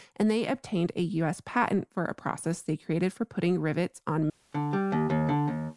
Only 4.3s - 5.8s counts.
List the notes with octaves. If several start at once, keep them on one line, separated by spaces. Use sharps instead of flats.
D3
G3
D#2
D#2
D3
D#2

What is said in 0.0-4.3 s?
and they obtained a US patent for a process they created for putting rivets on